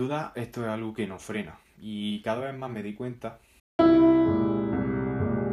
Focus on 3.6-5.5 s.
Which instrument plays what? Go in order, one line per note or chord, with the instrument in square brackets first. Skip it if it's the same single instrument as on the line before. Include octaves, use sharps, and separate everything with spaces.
[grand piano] C2 [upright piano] E4
[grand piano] A#2 G#3
C2
A#2 G#3